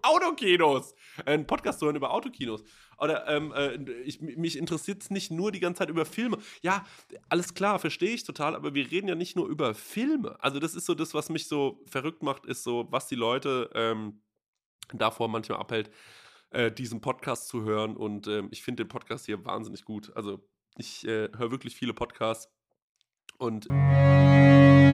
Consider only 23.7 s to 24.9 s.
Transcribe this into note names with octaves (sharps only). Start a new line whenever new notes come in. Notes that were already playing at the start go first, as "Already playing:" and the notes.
Already playing: F#2 C#3
C#4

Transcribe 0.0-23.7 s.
Autokinos. Äh, ein Podcast zu hören über Autokinos. Oder ähm, äh, ich, mich interessiert es nicht nur die ganze Zeit über Filme. Ja, alles klar, verstehe ich total, aber wir reden ja nicht nur über Filme. Also das ist so das, was mich so verrückt macht, ist so, was die Leute ähm, davor manchmal abhält, äh, diesen Podcast zu hören. Und ähm, ich finde den Podcast hier wahnsinnig gut. Also ich äh, höre wirklich viele Podcasts und